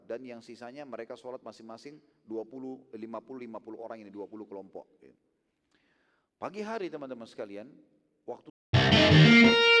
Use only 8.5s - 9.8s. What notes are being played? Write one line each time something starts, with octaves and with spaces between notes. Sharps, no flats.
C2
A3 D#4
D#3 A#3
A#3
A#4